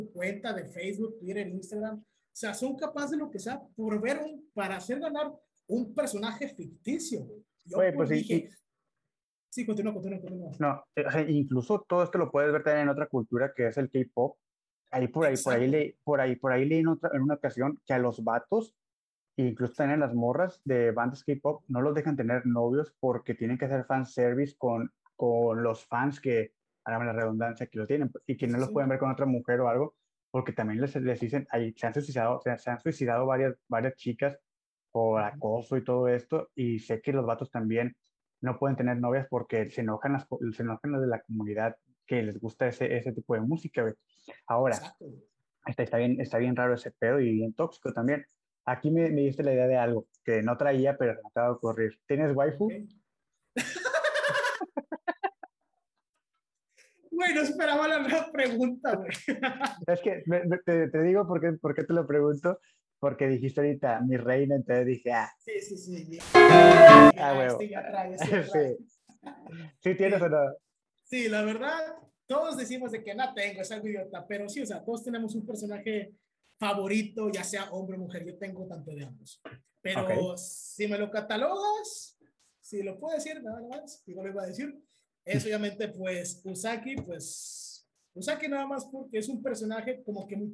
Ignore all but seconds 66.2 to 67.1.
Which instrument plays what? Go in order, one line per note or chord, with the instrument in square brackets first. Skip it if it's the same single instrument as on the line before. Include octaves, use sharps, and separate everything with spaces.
[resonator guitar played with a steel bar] A#2 F4 G#4 F#5
E3 G3 E4 F4
E2 G#4 E5
C#3 F3 A3 D4 E4